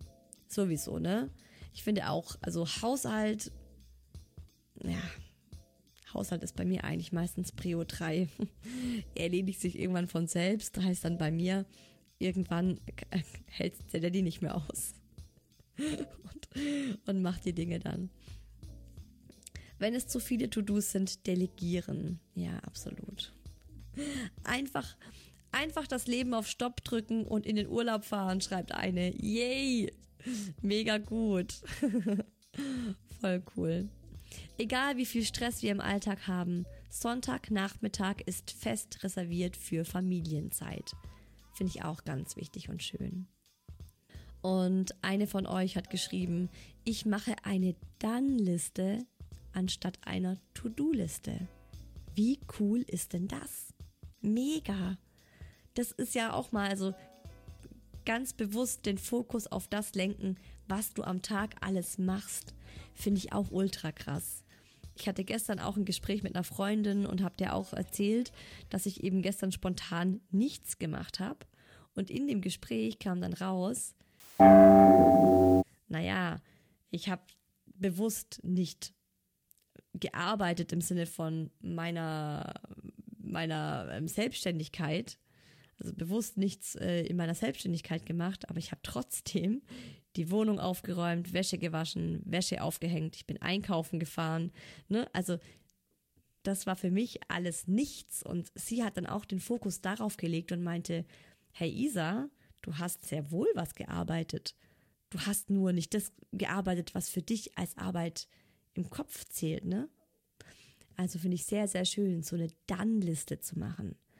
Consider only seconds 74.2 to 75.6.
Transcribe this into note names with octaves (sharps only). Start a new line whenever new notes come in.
G2 E5 G5
F#2
E2
F#2
F#2